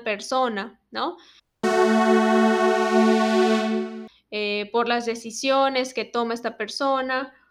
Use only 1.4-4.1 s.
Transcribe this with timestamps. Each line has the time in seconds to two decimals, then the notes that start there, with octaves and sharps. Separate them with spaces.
1.63 A3 F#4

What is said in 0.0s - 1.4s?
persona, ¿no?